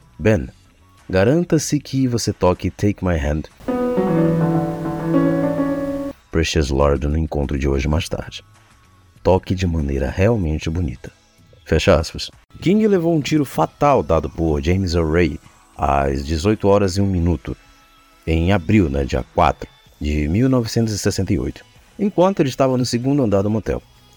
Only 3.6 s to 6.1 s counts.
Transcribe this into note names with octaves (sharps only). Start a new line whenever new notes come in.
B3
F#3
E3
D4
E3
D3
D3
D3
E3
C#4
D4
C#4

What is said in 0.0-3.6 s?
Ben, garanta-se que você toque Take My Hand,